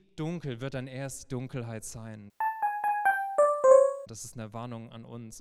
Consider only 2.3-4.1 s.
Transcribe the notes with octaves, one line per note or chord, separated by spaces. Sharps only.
A5
G#5
G#5
G5
D5
C5
C#5